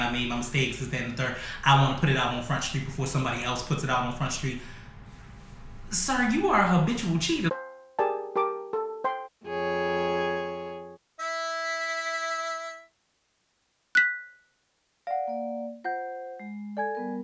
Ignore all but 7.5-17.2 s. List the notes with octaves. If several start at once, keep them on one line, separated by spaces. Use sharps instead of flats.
C5
G4 G#4 A#4 D5 G#5 A5
G4 A#4 A5 D6
A4
C5 G5 C6
F2 G#4 C#5
E4 E5
F#6 B6
D5 F5 F#5
A#3 D5
F4 C5 F#5 G6
G#3
A4 D5 G#5 G#6
G3 B3 A#4